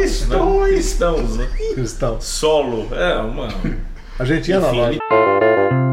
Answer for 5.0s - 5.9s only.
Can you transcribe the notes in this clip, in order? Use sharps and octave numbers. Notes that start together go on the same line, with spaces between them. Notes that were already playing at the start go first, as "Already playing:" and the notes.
Already playing: A4
A2 F4
G2
A2 F4
G2
C3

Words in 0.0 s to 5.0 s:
Cristões. Né? Cristãos, né? Cristão. Solo. É, uma. A gente ia na Enfim, loja.